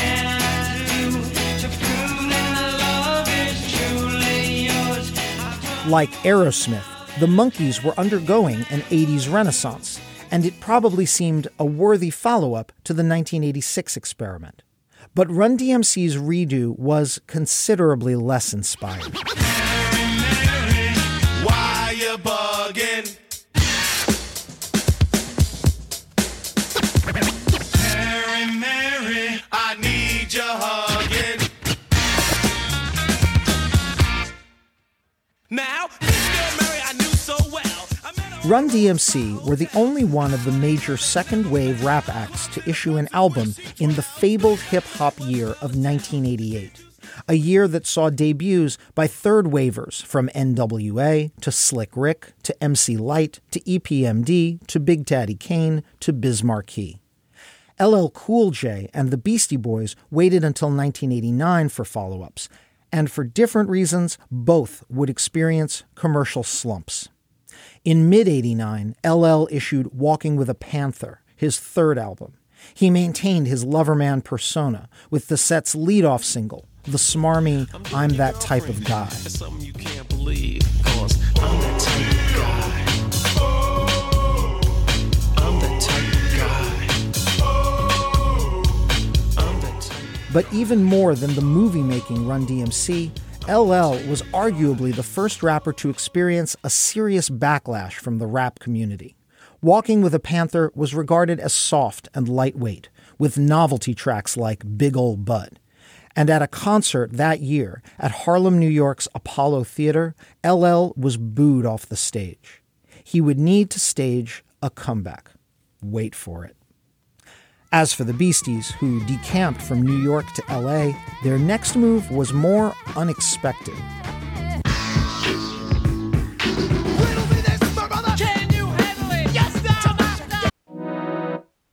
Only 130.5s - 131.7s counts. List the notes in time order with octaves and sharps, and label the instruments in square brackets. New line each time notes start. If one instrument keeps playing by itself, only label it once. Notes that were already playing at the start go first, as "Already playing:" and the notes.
[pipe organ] E3 F#3 B3 D#4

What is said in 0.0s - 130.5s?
Like Aerosmith, the Monkees were undergoing an 80s renaissance, and it probably seemed a worthy follow up to the 1986 experiment. But Run DMC's redo was considerably less inspired. Now, so well. Run DMC were the only one of the major second wave rap acts to issue an album in the fabled hip hop year of 1988. A year that saw debuts by third wavers from NWA to Slick Rick to MC Light to EPMD to Big Daddy Kane to Biz. LL Cool J and the Beastie Boys waited until 1989 for follow ups, and for different reasons, both would experience commercial slumps. In mid 89, LL issued Walking with a Panther, his third album. He maintained his loverman persona with the set's leadoff single, the smarmy I'm That Type of Guy. But even more than the movie making Run DMC, LL was arguably the first rapper to experience a serious backlash from the rap community. Walking with a Panther was regarded as soft and lightweight, with novelty tracks like Big Ol' Bud. And at a concert that year at Harlem, New York's Apollo Theater, LL was booed off the stage. He would need to stage a comeback. Wait for it. As for the Beasties, who decamped from New York to LA, their next move was more unexpected.